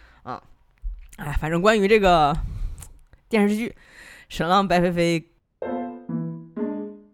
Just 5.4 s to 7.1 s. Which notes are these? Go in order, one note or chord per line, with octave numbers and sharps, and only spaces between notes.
B3 F4 A4 C5
E3
G#3 D4